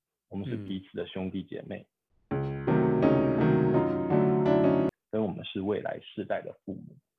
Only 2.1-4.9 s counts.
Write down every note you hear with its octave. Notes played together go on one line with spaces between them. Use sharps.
C#2
C3 D#3 F#3 A3
C#2 C#4 D#4
C3 D#3 F#3 A3
F#2 D#4 F4
D3 F#3 A3
F#2 D4 E4
C#4 D#4